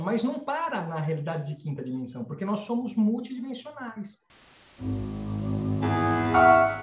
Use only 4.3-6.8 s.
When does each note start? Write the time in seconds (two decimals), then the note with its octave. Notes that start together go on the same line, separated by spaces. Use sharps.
4.79 G#1
5.82 E2 G#4
6.34 E5 F#5 C#6 F6